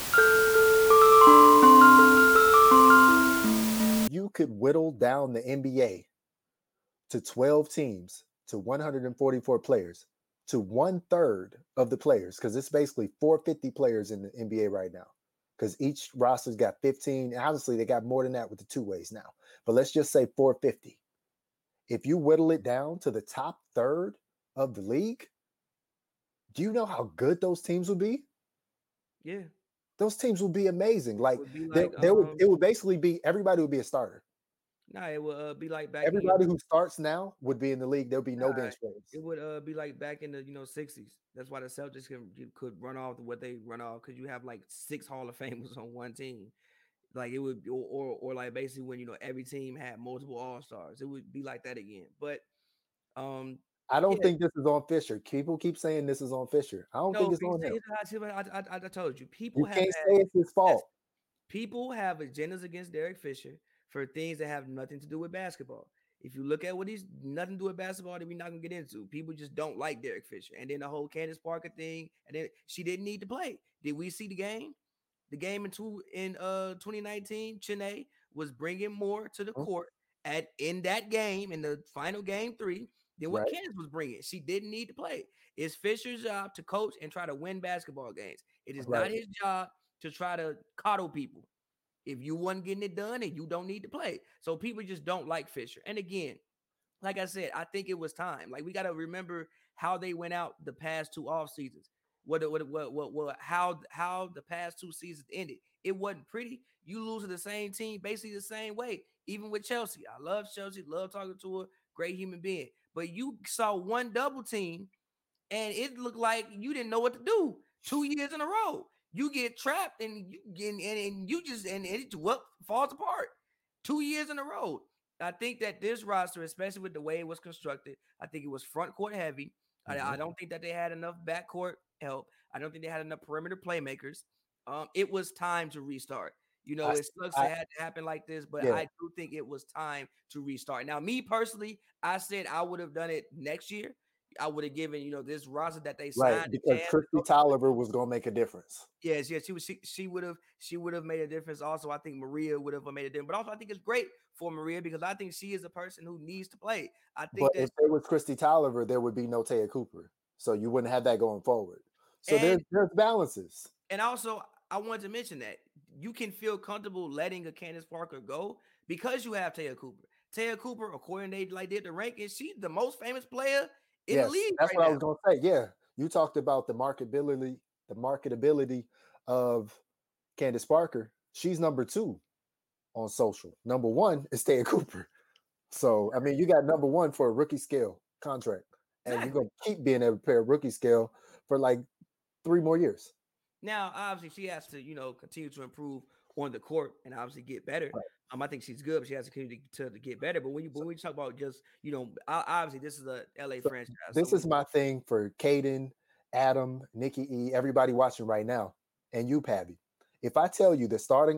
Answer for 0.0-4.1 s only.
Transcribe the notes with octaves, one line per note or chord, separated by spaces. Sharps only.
F6
A4 G6
A4 F6
A4 D6
E6
D6
C6
D4 B5
C4 C6
F6
A4 F6
F6
A4 E6
D6
C4 C6
F6
E4
A3
A3